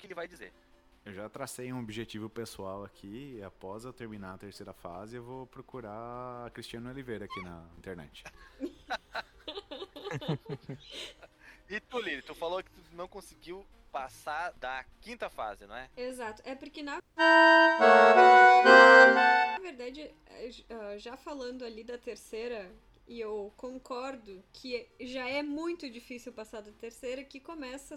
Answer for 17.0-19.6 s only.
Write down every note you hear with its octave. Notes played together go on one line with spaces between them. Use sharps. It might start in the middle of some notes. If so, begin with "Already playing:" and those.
E4 A#5 G6
A3 A#3 C#5 E5 F#5
F#4 B4 F#5
A#3 C4 G4 C5 F#6 G6
F#5 A5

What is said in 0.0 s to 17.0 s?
que ele vai dizer. Eu já tracei um objetivo pessoal aqui e após eu terminar a terceira fase eu vou procurar a Cristiano Oliveira aqui na internet. E tu, Lili, tu falou que tu não conseguiu passar da quinta fase, não é? Exato. É porque, na